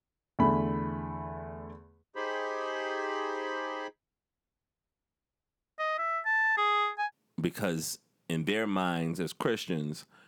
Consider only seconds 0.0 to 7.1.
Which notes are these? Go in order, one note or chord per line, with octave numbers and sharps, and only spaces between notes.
E2 D3 A3 B5
D#4 G4 G#4 C5 B5
D#5
E5
A5
G#4
G#5